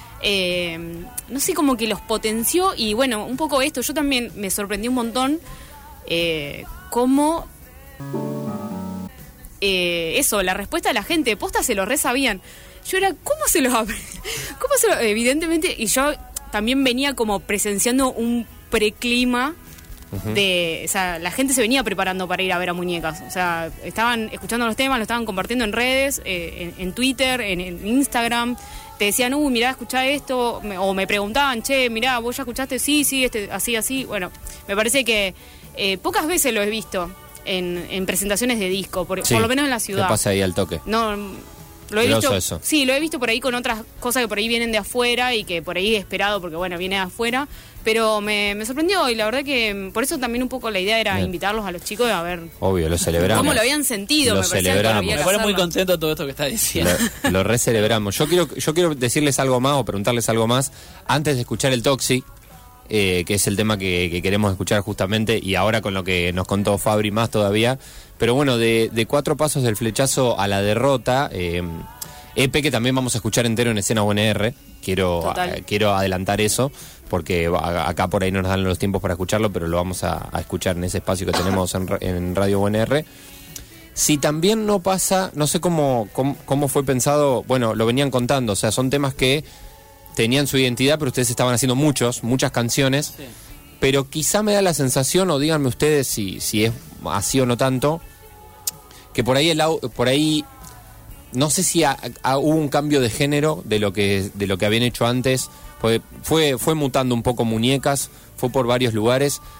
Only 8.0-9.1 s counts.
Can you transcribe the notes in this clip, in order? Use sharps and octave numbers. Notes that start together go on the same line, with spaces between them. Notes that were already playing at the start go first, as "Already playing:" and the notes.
Already playing: C#3
F#3 A3 D4 A4
G#2
G#2
F#2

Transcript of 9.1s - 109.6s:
eh, eso, la respuesta de la gente, posta se lo re sabían. Yo era, ¿cómo se apre- ¿Cómo se lo, Evidentemente, y yo también venía como presenciando un preclima de, o sea, la gente se venía preparando para ir a ver a muñecas, o sea, estaban escuchando los temas, lo estaban compartiendo en redes, eh, en, en Twitter, en, en Instagram, te decían, uy, mirá, escuchá esto, me- o me preguntaban, che, mirá, vos ya escuchaste, sí, sí, este, así, así, bueno, me parece que eh, pocas veces lo he visto en, en presentaciones de disco, por, Sí, por lo menos en la ¿Qué ciudad. pasa ahí al toque? No, lo he visto. eso. Sí, lo he visto por ahí con otras cosas que por ahí vienen de afuera y que por ahí he esperado porque bueno, viene de afuera. Pero me, me sorprendió y la verdad que mm, por eso también un poco la idea era Bien. invitarlos a los chicos a ver Obvio, lo celebramos. cómo lo habían sentido. Lo me celebramos. Me pone muy contento todo esto que está diciendo. Lo, lo recelebramos. Yo quiero, yo quiero decirles algo más o preguntarles algo más antes de escuchar el Toxi, eh, que es el tema que, que queremos escuchar justamente, y ahora con lo que nos contó Fabri más todavía. Pero bueno, de, de cuatro pasos del flechazo a la derrota, eh, EP que también vamos a escuchar entero en escena UNR. Quiero, eh, quiero adelantar eso, porque acá por ahí no nos dan los tiempos para escucharlo, pero lo vamos a, a escuchar en ese espacio que tenemos en, ra- en Radio UNR. Si también no pasa, no sé cómo, cómo, cómo fue pensado, bueno, lo venían contando, o sea, son temas que tenían su identidad, pero ustedes estaban haciendo muchos, muchas canciones, Sí. pero quizá me da la sensación, o díganme ustedes si, si es así o no tanto, que por ahí el por ahí no sé si ha- hubo un cambio de género de lo que de lo que habían hecho antes, fue fue fue mutando un poco muñecas, fue por varios lugares,